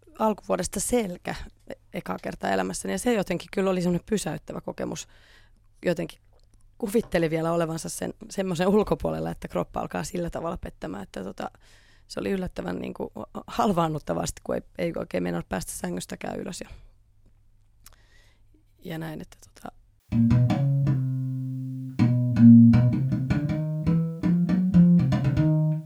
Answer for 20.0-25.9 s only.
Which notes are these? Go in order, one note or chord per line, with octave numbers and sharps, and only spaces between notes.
A#2
B2
C#3
C3
B2
A#2
B2
C3
C3
D3
D#3
E3
F3
F#3
F3
C3
C#3
D3
D#3